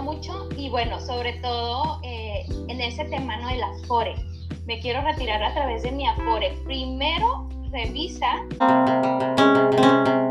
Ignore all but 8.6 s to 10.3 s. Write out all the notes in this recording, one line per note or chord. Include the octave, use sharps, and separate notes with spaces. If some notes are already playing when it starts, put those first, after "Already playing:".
Already playing: G3 A#3 C4
C3
C3
G3
C3
G#3 C#4
C3
C3
C4
C#4
C3
C3